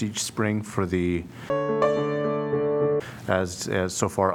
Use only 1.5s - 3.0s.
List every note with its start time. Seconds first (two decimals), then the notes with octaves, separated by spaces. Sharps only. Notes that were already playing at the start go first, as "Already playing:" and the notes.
Already playing: D3 C#5
1.69 A3
1.82 D5
1.96 D3
2.24 A3
2.53 D3
2.81 D3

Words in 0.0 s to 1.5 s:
each spring for the,